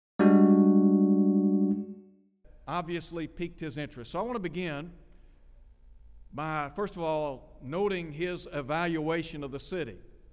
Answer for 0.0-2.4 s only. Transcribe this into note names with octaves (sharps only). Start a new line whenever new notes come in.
G3 G#3 D4 F#4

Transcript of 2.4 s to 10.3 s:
obviously piqued his interest. So I want to begin by, first of all, noting his evaluation of the city.